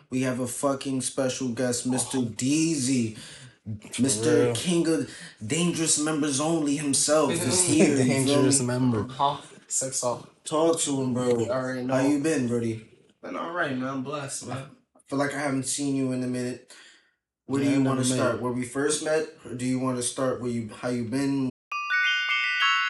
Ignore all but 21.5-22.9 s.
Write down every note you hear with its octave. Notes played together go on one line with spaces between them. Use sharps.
D6 D#7
F#6 A#6 C#7
C7 D#7 F7 G7
D6 C7 C#7 E7 G7
B6
C#6 E6 G#6 C#7 F7 G7